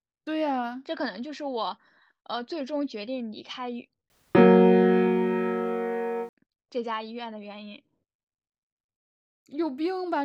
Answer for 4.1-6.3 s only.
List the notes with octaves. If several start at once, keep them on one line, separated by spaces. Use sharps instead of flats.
F#3 A#3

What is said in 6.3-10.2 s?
这家医院的原因。有病吧？